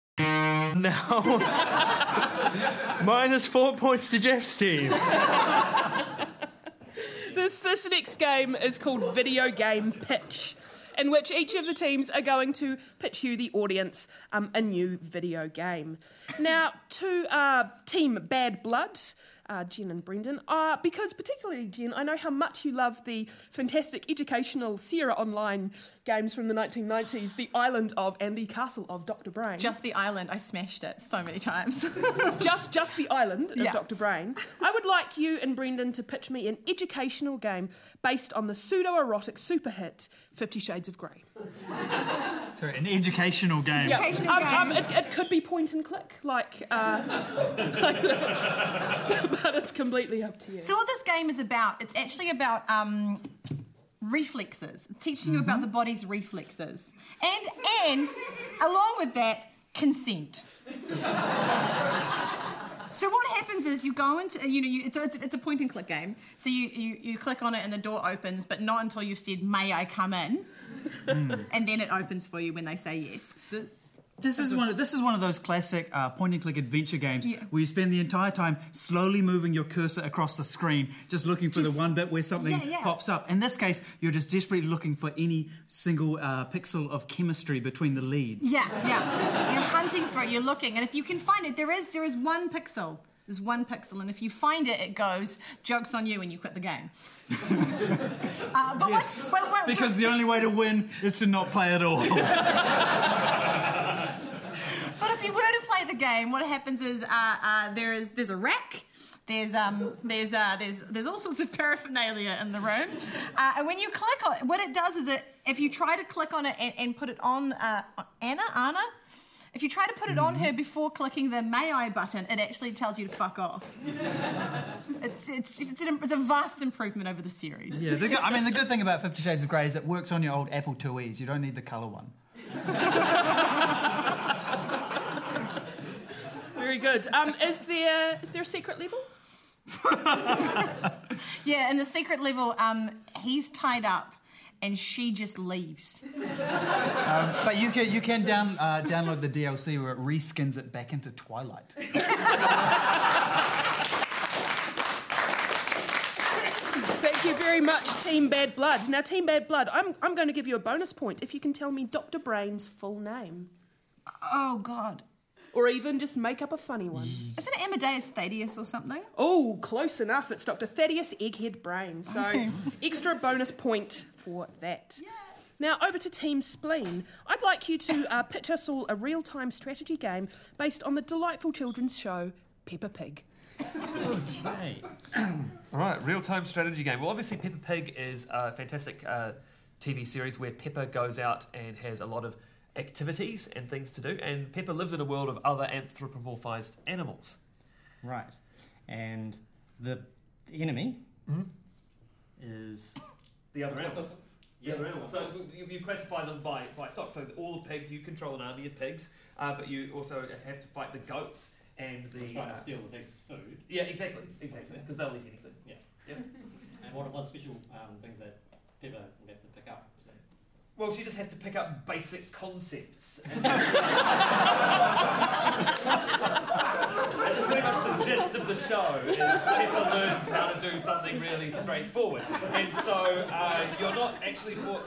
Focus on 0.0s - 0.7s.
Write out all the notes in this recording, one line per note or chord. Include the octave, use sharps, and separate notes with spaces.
D#3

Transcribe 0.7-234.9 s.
now minus four points to Jeff's team. This this next game is called Video Game Pitch, in which each of the teams are going to pitch you, the audience, um, a new video game. Now, to uh, Team Bad Blood. Uh, Jen and Brendon, uh, because particularly Jen, I know how much you love the fantastic educational Sierra Online games from the 1990s, The Island of and The Castle of Dr. Brain. Just the island. I smashed it so many times. just just the island of Yeah. Dr. Brain. I would like you and Brendon to pitch me an educational game based on the pseudo-erotic super hit Fifty Shades of Grey. Sorry, an educational game. Yeah, Educational um, game. um, it, it could be point and click, like, uh, like that. but it's completely up to you. So what this game is about, it's actually about um, reflexes. It's teaching you about the body's reflexes, and and along with that, consent. So what happens is you go into you know you, it's, a, it's, a, point and click game. So you, you you click on it and the door opens, but not until you've said "May I come in," and then it opens for you when they say yes. Th- This is one. Of, this is one of those classic uh, point-and-click adventure games Yeah. where you spend the entire time slowly moving your cursor across the screen, just looking for Just- the one bit where something Yeah, yeah. pops up. In this case, you're just desperately looking for any single uh, pixel of chemistry between the leads. Yeah, yeah. You're hunting for it. You're looking, and if you can find it, there is there is one pixel. There's one pixel, and if you find it, it goes jokes on you, and you quit the game. uh, but Yes. what, but what, Because the only way to win is to not play at all. but if you were to play the game, what happens is uh, uh, there is there's a rack. There's um there's uh there's there's all sorts of paraphernalia in the room, uh, and when you click on what it does is it if you try to click on it and, and put it on uh, Anna Anna, if you try to put it on her before clicking the May I button, it actually tells you to fuck off. it's it's it's, an, it's a vast improvement over the series. yeah, the, good- I mean the good thing about Fifty Shades of Grey is it works on your old Apple IIe's. You don't need the color one. Very good. Um, is there is there a secret level? Yeah, in the secret level, um, he's tied up. And she just leaves. But you can you can down, uh, download the DLC where it reskins it back into Twilight. Thank you very much, Team Bad Blood. Now, Team Bad Blood, I'm, I'm going to give you a bonus point if you can tell me Dr. Brain's full name. Oh God! Or even just make up a funny one. Isn't it Amadeus Thaddeus or something? Oh, close enough. It's Dr. Thaddeus Egghead Brain. So, extra bonus point for that. Now, over to Team Spleen. I'd like you to uh, pitch us all a real time strategy game based on the delightful children's show Peppa Pig. All right, real time strategy game. Well, obviously, Peppa Pig is a fantastic uh, TV series where Peppa goes out and has a lot of activities and things to do, and Peppa lives in a world of other anthropomorphized animals. Right. And the enemy Mm-hmm. is. The other animals. The other animals. So you, you classify them by, by stock. So all the pigs, you control an army of pigs, uh, but you also have to fight the goats and the. Trying to uh, steal the pig's food. yeah, exactly, exactly, because they'll eat anything. Yeah. Yeah. And what are the special um, things that Peppa would have to pick up? So, Well, she just has to pick up basic concepts. That's pretty much the gist of the show. Is Peppa learns how to do something really straightforward, and so uh, you're not actually for,